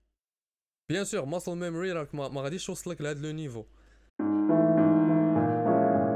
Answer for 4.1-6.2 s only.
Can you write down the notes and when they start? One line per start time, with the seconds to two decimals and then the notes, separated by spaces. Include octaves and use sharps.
4.19 G#2
4.49 E3 A3
4.77 G#2
5.07 E3 A3
5.36 A#2
5.65 F3 G#3 C#4 E4
5.95 A#2